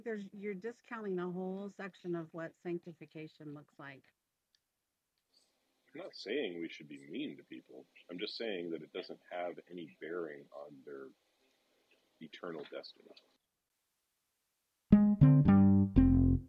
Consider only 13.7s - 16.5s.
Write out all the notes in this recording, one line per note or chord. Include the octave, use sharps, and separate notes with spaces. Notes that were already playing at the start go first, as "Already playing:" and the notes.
G#3
D3 C4
G2 G3
F1 C4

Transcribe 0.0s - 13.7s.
there's you're discounting a whole section of what sanctification looks like. I'm not saying we should be mean to people. I'm just saying that it doesn't have any bearing on their eternal destiny.